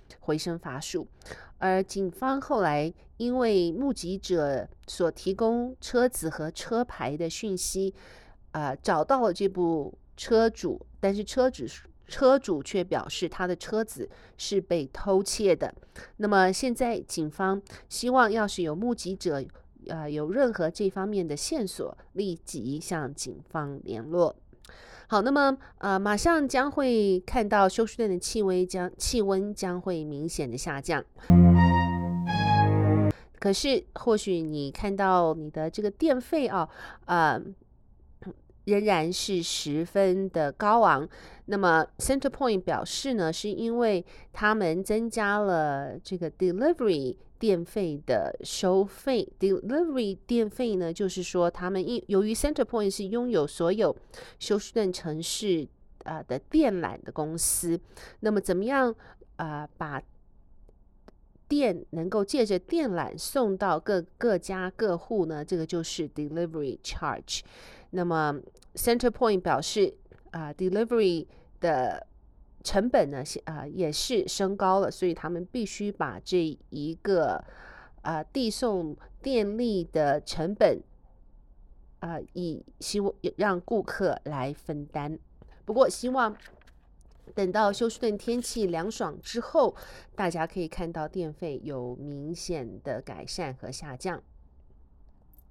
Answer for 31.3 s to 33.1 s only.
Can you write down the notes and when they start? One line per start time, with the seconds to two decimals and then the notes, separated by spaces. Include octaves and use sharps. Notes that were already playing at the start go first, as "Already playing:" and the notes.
Already playing: F2 F3
31.56 A#5
32.28 G#1 G#2 D#3 G#5